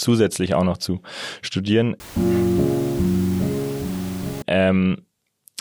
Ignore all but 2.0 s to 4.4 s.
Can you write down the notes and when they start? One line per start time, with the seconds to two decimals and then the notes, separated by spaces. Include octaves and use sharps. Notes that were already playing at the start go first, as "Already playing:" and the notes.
2.16 F#2 A#2
2.58 C#3 G#3
2.99 F#2
3.40 C#3 G#3
3.82 F#2
4.22 C#3 G#3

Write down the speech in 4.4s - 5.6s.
Ähm,